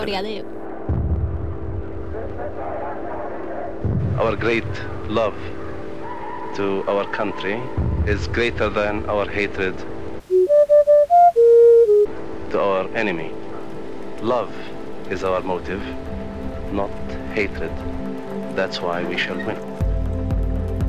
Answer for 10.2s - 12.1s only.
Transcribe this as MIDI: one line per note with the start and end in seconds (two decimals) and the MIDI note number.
10.31 10.47 66
10.48 10.63 74
10.69 10.81 74
10.87 11.03 74
11.10 11.28 77
11.36 11.86 70
11.87 12.03 68